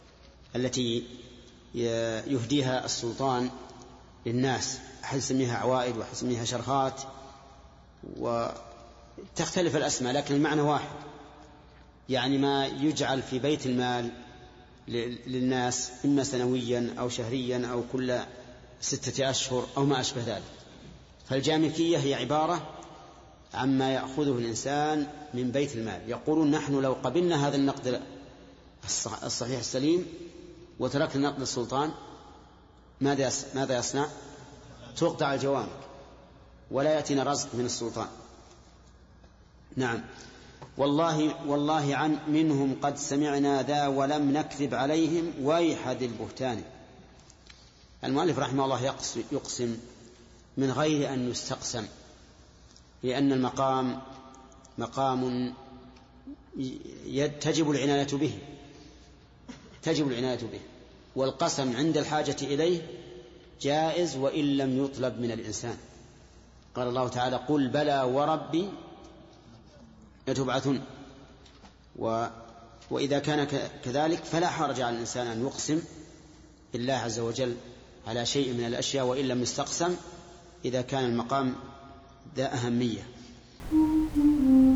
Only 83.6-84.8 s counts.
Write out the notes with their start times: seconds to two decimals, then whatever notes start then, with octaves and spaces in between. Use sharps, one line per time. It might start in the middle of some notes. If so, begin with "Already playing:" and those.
83.71 D#4
84.15 D4
84.37 C4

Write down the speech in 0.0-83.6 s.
التي يهديها السلطان للناس. أحد يسميها عوائد وأحد يسميها شرخات وتختلف الأسماء لكن المعنى واحد. يعني ما يجعل في بيت المال للناس إما سنويا أو شهريا أو كل ستة أشهر أو ما أشبه ذلك. فالجامكية هي عبارة عما يأخذه الإنسان من بيت المال. يقولون نحن لو قبلنا هذا النقد الصحيح السليم وتركنا نقد السلطان ماذا ماذا يصنع؟ تقطع الجوامع ولا يأتينا رزق من السلطان. نعم. والله والله عن منهم قد سمعنا ذا ولم نكذب عليهم ويح ذي البهتان. المؤلف رحمه الله يقسم من غير أن يستقسم لأن المقام مقام تجب العناية به تجب العناية به والقسم عند الحاجة إليه جائز وإن لم يطلب من الإنسان. قال الله تعالى قل بلى وربي لتبعثن و وإذا كان كذلك فلا حرج على الإنسان أن يقسم بالله عز وجل على شيء من الأشياء وإن لم يستقسم إذا كان المقام ذا أهمية.